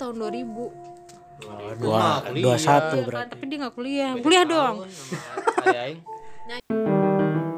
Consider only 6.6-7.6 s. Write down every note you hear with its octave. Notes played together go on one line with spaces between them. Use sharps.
A3
D#3 G3
D#3
D#3
E3